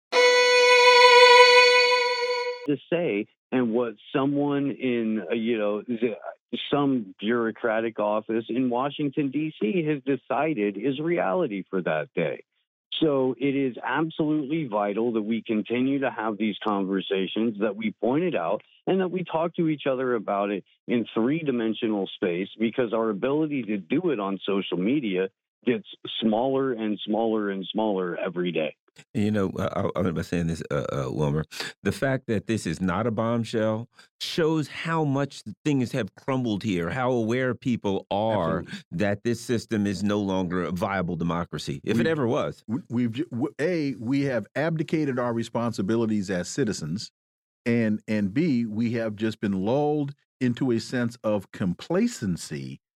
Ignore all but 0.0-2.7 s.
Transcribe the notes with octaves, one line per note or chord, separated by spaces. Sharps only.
B4 C#7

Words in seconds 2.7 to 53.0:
to say, and what someone in uh, you know some bureaucratic office in Washington D.C. has decided is reality for that day. So it is absolutely vital that we continue to have these conversations that we pointed out and that we talk to each other about it in three dimensional space because our ability to do it on social media gets smaller and smaller and smaller every day. You know, I, I'm saying this, uh, uh, Wilmer. The fact that this is not a bombshell shows how much things have crumbled here, how aware people are Absolutely. that this system is no longer a viable democracy, if we've, it ever was. We've a we have abdicated our responsibilities as citizens, and and b we have just been lulled into a sense of complacency